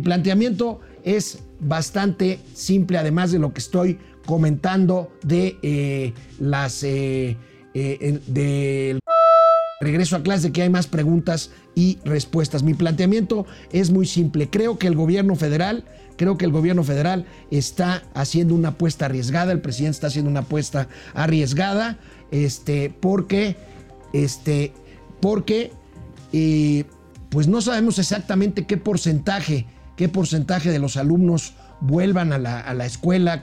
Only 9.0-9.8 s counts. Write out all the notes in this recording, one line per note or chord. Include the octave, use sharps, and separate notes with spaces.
E5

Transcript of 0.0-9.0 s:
planteamiento es bastante simple, además de lo que estoy comentando de eh, las... Eh, eh, del